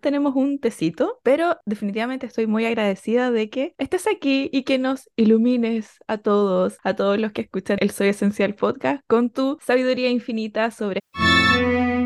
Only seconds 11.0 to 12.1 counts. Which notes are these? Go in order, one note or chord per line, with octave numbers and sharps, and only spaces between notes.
F2 A2 C#6 E6 A6
B3